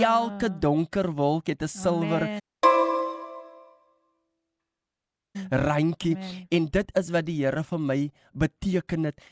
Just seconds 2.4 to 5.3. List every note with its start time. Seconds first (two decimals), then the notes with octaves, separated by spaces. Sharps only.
2.63 E4 C5 D5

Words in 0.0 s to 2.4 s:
elke donker wolk het 'n silwer